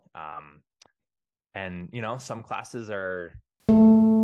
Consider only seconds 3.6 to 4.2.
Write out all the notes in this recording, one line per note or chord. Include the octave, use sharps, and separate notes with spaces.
A3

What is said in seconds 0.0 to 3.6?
Um, and you know, some classes are